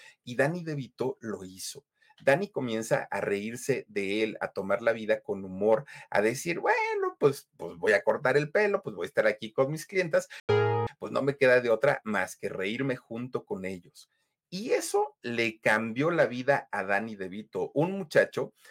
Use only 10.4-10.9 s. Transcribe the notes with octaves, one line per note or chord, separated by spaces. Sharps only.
A2 G#4 A#4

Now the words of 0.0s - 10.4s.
Y Dani DeVito lo hizo. Dani comienza a reírse de él, a tomar la vida con humor, a decir, bueno, pues, pues voy a cortar el pelo, pues voy a estar aquí con mis clientas,